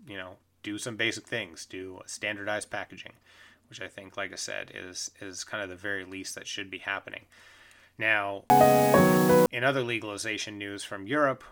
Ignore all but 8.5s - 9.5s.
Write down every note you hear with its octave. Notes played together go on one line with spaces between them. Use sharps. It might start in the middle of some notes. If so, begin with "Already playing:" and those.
Already playing: C#3 G#3 B3 F#5 G#5
D#5
D#3 F#3 B3 C#5
B4